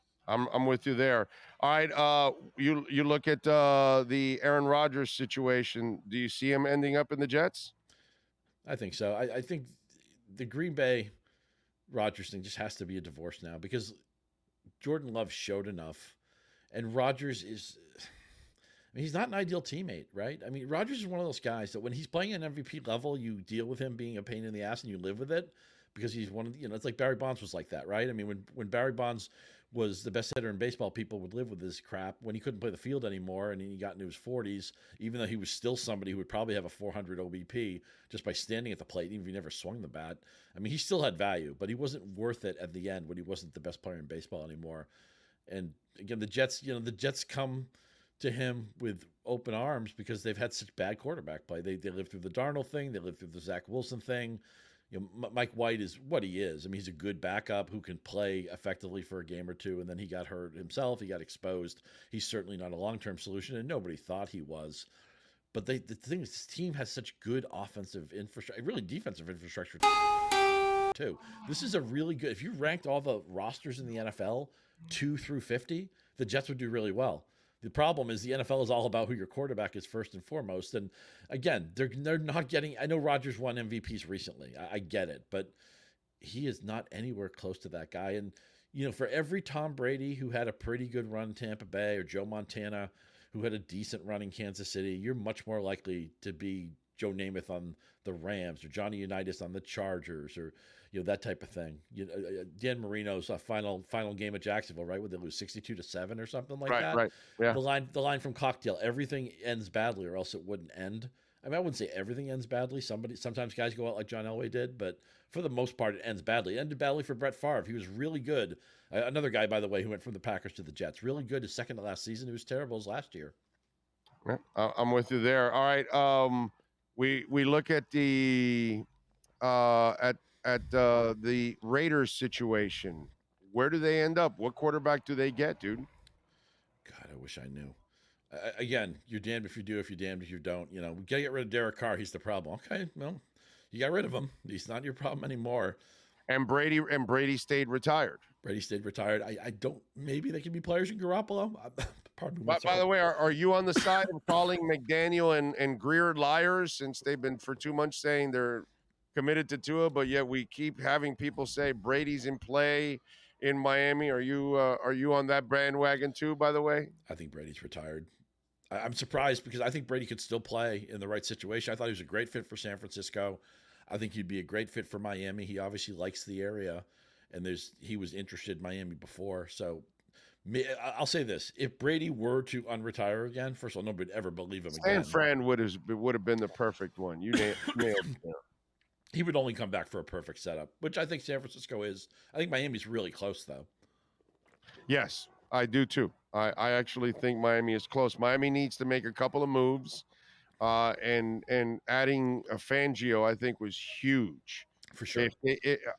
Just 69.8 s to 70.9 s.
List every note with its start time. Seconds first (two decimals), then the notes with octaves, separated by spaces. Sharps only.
69.83 G#4
70.31 G4